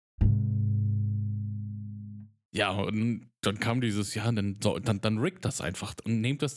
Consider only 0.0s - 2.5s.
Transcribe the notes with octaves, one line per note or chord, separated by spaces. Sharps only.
G#2 C3